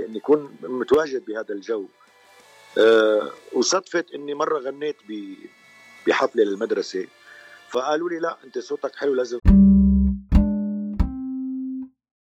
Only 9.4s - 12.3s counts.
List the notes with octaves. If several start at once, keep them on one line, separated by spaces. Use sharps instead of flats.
C#2 G3
G#3 D4
C4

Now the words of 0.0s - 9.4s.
إني اكون متواجد بهذا الجو. أه وصدفت إني مرة غنيت بحفلة للمدرسة. فقالوا لي لا أنت صوتك حلو لازم